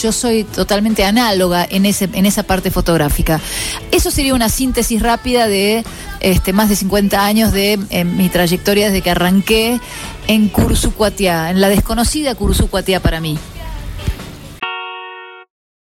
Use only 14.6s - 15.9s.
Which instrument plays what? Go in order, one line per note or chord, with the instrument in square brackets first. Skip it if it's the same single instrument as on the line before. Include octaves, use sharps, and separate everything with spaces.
[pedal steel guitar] F#4 A#4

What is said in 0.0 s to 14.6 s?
Yo soy totalmente análoga en, ese, en esa parte fotográfica. Eso sería una síntesis rápida de este, más de 50 años de mi trayectoria desde que arranqué en Cursucuatiá, en la desconocida Cursucuatiá para mí.